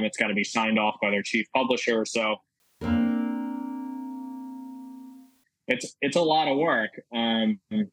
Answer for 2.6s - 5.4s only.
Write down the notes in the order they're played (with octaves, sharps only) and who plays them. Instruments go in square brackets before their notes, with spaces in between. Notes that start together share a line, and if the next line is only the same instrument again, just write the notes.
[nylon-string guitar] A#3 C4 D4 A#4